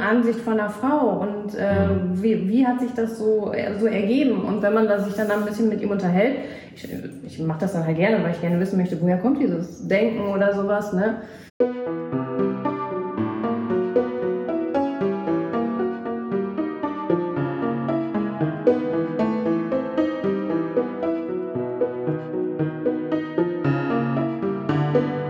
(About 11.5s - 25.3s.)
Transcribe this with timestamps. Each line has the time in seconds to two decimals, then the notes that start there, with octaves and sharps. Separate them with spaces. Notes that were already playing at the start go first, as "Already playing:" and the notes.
11.60 B3
11.86 E3
12.12 C3
12.39 G3
12.65 D4
12.91 F#3
13.17 A2
13.43 A#3
13.70 F#3
13.96 B3
14.22 F#3
14.48 E4
14.74 C#4
15.01 G3
15.27 E3
15.53 A#3
15.79 F#4
16.05 A#3
16.32 G3
16.58 D#4
16.83 D4
17.10 F3
17.36 C#3
17.62 A#3
17.88 E4
18.14 G#3
18.41 D#3
18.67 B3
18.93 E3
19.19 A3
19.45 E3
19.72 C4
19.98 D#4
20.24 G3
20.50 E3
20.77 B3
21.03 E4
21.29 F#3
21.55 B2
21.81 B3
22.07 D#3
22.33 F#3
22.59 D#3
22.86 B3
23.12 D#4
23.38 F3
23.64 C#3
23.90 A#3
24.17 E4
24.42 G3
24.69 D3
24.95 B3